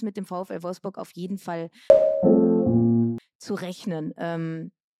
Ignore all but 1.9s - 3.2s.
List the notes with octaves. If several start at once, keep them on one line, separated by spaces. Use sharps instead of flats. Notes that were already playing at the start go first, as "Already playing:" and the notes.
Already playing: C#5 D#5
F3 A3 C4 F4
A#2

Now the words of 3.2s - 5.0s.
zu rechnen. Ähm,